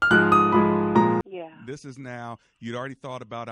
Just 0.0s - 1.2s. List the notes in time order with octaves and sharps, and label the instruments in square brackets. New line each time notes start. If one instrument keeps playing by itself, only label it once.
[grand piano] F6
G#2 F3 G#3 F#6
D#6
G#2 F3 G#3 B5
A#2 F3 G#3 A#5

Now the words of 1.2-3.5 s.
Yeah. This is now. You'd already thought about it.